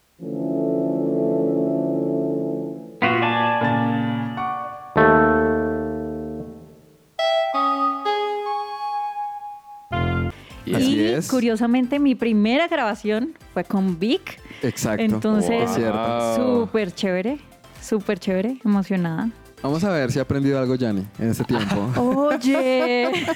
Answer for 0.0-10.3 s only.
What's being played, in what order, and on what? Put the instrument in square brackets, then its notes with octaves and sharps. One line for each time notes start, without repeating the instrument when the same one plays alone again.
[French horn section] D3 E3 F3 A3 C#4
[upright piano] A#2 [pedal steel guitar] B3 F4 F#4
[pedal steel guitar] D5 G#5 A5
[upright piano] A#2 C#3 A6
F#5 C#6 D6
[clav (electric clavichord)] D#2 A3
[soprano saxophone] E5 [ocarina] G5
[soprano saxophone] C#4 [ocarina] D#6
[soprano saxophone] G#4 [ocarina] G#5
[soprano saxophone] C#6
[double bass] F1 [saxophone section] F4